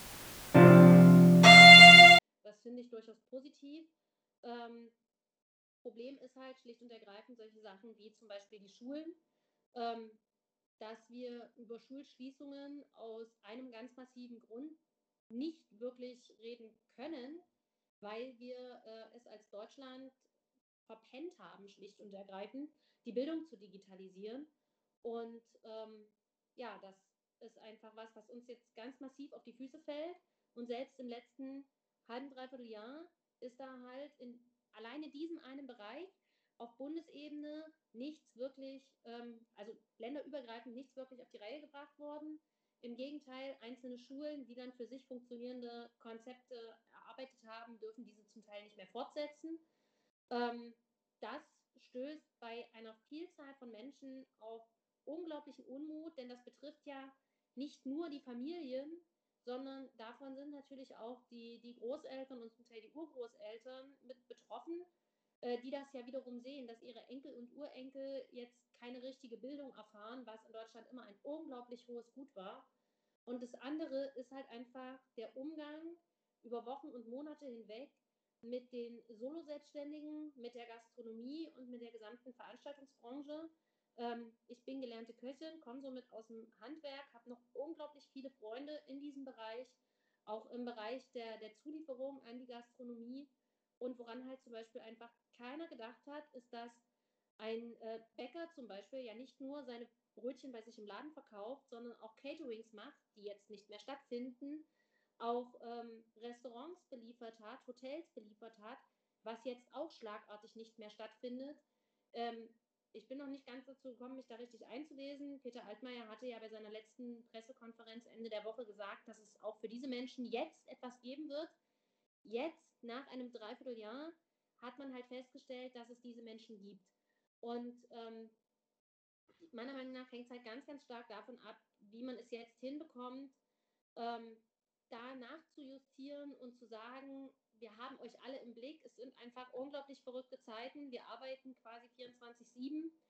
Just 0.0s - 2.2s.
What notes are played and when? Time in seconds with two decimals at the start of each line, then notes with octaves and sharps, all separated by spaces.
0.55 C3 F3 D4
1.43 F5